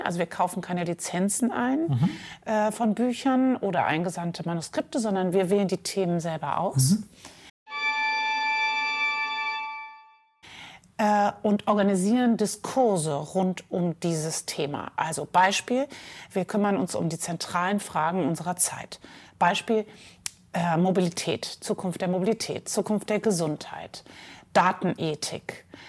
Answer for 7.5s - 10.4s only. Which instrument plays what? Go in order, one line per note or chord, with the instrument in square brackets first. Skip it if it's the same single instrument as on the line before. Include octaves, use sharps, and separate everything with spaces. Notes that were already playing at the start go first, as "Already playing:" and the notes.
[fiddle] A5 D6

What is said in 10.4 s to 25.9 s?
äh, und organisieren Diskurse rund um dieses Thema. Also Beispiel, wir kümmern uns um die zentralen Fragen unserer Zeit. Beispiel, äh, Mobilität, Zukunft der Mobilität, Zukunft der Gesundheit, Datenethik,